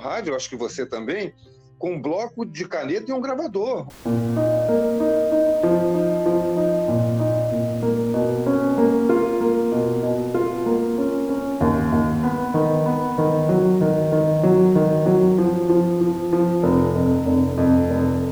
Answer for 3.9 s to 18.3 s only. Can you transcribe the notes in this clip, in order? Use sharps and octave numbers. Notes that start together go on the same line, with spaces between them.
A#2
D#4
A#3
D#4
D#4
F3
D#4
F3
D#4
A#2
D#4
A#2
A#3
B2
C#4
A#3
F4
A#3
B2
B2
F4
A#3
C#4
C#4
D#2
D#2
B3
D#3
B3
D#3
F#3
D#3
D#3
F#3
D#3
F#3
F3
F3
F3
F3
F1
F2
F1
F2
F1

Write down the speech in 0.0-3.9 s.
rádio, acho que você também, com um bloco de caneta e um gravador.